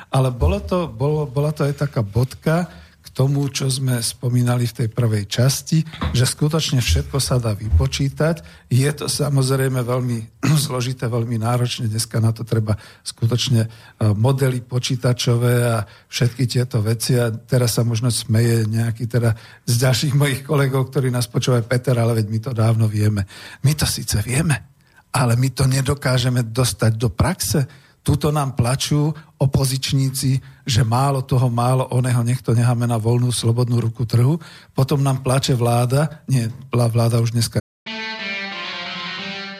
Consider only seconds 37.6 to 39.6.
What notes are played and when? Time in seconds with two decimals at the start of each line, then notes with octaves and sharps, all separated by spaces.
37.87 A3
38.19 G3
38.52 F3
38.64 F#3
38.74 F3
38.86 F#3
38.96 F3
39.06 F#3
39.19 G3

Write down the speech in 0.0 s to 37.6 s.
ale bolo to, bolo, bola to aj taká bodka, tomu, čo sme spomínali v tej prvej časti, že skutočne všetko sa dá vypočítať. Je to samozrejme veľmi zložité, veľmi náročné. Dneska na to treba skutočne e, modely počítačové a všetky tieto veci. A teraz sa možno smeje nejaký teda z ďalších mojich kolegov, ktorí nás počúvajú, Peter, ale veď my to dávno vieme. My to síce vieme, ale my to nedokážeme dostať do praxe Tuto nám plačú opozičníci, že málo toho, málo oného, nech to necháme na voľnú, slobodnú ruku trhu. Potom nám plače vláda, nie, vláda už dneska